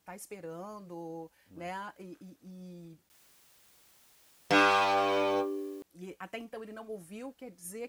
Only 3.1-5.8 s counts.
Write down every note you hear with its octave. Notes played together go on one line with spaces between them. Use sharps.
G2